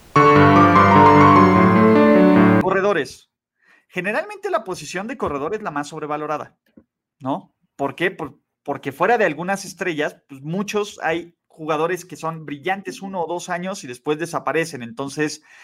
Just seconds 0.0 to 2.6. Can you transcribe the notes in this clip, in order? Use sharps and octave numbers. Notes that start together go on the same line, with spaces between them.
D3 C#6
G2 C#6
F3 D6
G2 C6
D3 A#5
C6
G2 C#6
F#3 C6
A2
A3
D4
F#3
A2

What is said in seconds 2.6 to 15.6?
Corredores. Generalmente la posición de corredor es la más sobrevalorada, ¿no? ¿Por qué? porque fuera de algunas estrellas, pues muchos hay jugadores que son brillantes uno o dos años y después desaparecen, entonces